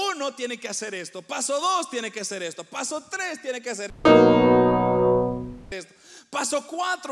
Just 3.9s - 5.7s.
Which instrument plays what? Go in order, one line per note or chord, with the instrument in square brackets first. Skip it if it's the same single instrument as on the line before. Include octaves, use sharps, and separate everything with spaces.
[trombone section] B2 F#3 B3 [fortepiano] A#3 D#4